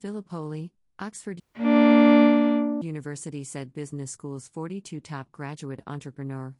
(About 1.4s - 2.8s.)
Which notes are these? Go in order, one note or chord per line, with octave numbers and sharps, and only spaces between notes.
A#3 D4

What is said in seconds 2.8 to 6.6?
University Saïd Business School's 42 top graduate entrepreneur,